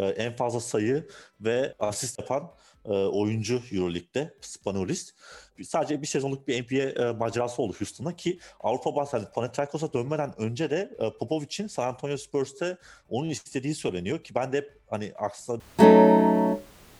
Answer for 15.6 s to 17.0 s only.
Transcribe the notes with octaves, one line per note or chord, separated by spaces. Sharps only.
F#3 A3 C#4 D#4